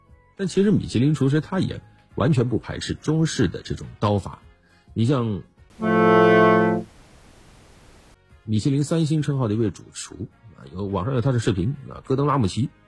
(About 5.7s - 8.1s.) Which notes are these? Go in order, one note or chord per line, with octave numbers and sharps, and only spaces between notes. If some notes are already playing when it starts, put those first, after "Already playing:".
A2 F3 A3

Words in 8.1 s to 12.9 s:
米其林三星称号的一位主厨啊，有网上有他的视频啊，戈登拉姆齐